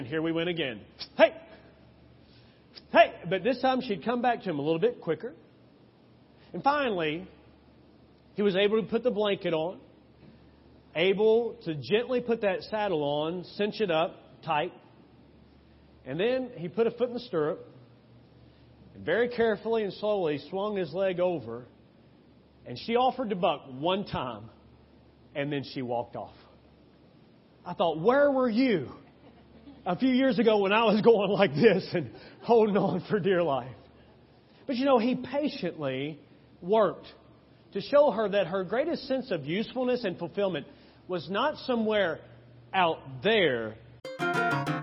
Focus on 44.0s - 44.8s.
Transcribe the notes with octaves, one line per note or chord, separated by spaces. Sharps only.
C5
F3 C4 F4
F3 B3 F4 G4 A4 A#4
G#2 C#3 C#5 A#5
F2 D3 D#3 C4